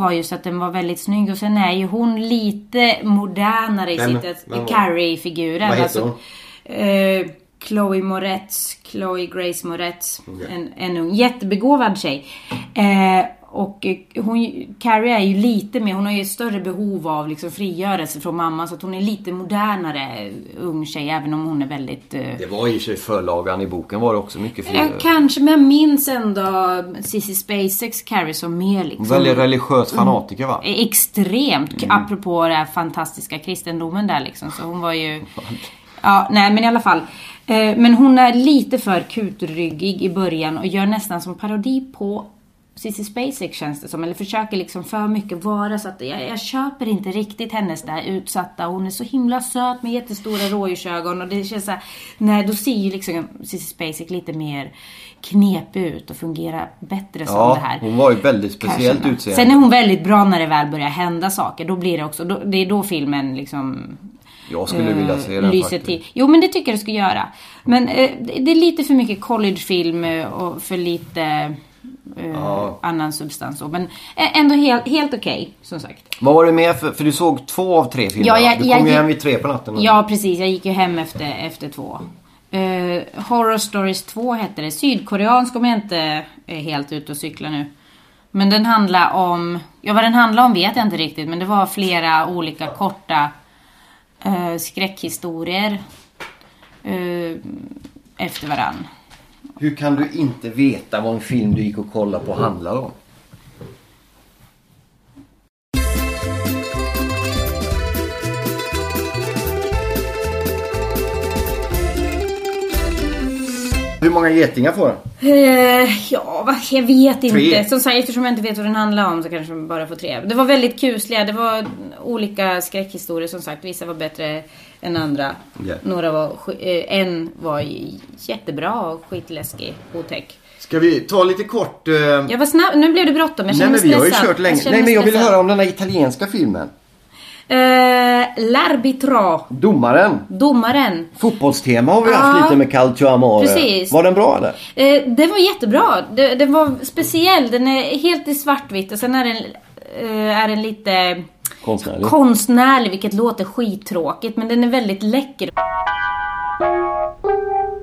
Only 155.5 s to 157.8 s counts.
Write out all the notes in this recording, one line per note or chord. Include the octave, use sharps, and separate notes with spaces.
E5 F#5 A#5 C#6
G#5 B5 D6 F#6 G6
F4 D#5 F5 G#5 C#6
G4 G#4 G5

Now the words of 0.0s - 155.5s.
var just att den var väldigt snygg och sen är ju hon lite modernare i sitt Carrie-figuren. Vad heter Alltså, eh, Chloe Moretz, Chloe Grace Moretz. En, en ung, jättebegåvad tjej. Eh, och eh, hon, Carrie är ju lite mer, hon har ju större behov av liksom frigörelse från mamma så att hon är lite modernare ung tjej även om hon är väldigt eh, Det var i och för sig förlagan i boken var det också mycket fler. Ja, kanske, men jag minns ändå Cissi Spaceks Carrie som mer liksom... Väldigt religiös fanatiker va? Extremt, apropå den här fantastiska kristendomen där liksom. Så hon var ju... Ja, nej men i alla fall. Eh, Men hon är lite för kutryggig i början och gör nästan som parodi på Cissi Spacek känns det som. Eller försöker liksom för mycket vara så att jag, jag köper inte riktigt hennes där utsatta. Hon är så himla söt med jättestora rådjursögon och det känns så här, Nej, då ser ju liksom Cissi Spacek lite mer knepig ut och fungerar bättre som det Ja, här. hon var ju väldigt speciellt utseende. Sen är hon väldigt bra när det väl börjar hända saker. Då blir det också, då, det är då filmen liksom Jag skulle vilja se den lyser faktiskt. till. Jo men det tycker jag du ska göra. Men eh, det är lite för mycket collegefilm eh, och för lite eh, Ja. annan substans. Men eh, ändå helt, helt okej som sagt. Vad var det mer för, för du såg två av tre filmer Ja, jag- Du jag kom ju gick- hem vid tre på natten. Ja precis, jag gick ju hem efter, efter två. Eh, Horror Stories 2 hette det. Sydkoreansk om jag inte är helt ute och cyklar nu. Men den handlar om, ja vad den handlar om vet jag inte riktigt men det var flera olika korta eh, skräckhistorier eh, efter varann. Hur kan du inte veta vad en film du gick och kollade på handlar om? Hur många getingar får den? Eh, ja, jag vet inte. Tre. Som sagt, eftersom jag inte vet vad den handlar om så kanske man bara får tre. Det var väldigt kusliga. Det var olika skräckhistorier som sagt. Vissa var bättre än andra. Ja. Några var... eh, En var jättebra och skitläskig. Otäck. Ska vi ta lite kort... eh, Jag var snabb. Nu blev det bråttom. Jag Nej känner men mig vi har ju stressad. kört länge. Nej men jag vill stressad. höra om den här italienska filmen. Eh, L'arbitro. Domaren. Domaren. Fotbollstema har vi Ja. haft lite med Calcio Amore. Precis. Var den bra eller? Eh, det var jättebra. Det, det var speciell. Den är helt i svartvitt och sen är den, eh, är den lite Konstnärlig. konstnärlig, vilket låter skittråkigt. Men den är väldigt läcker